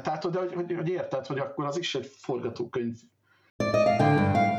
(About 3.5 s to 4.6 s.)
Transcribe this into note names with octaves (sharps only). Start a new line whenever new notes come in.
D5
D#5
F5
D3 G5
G2
F5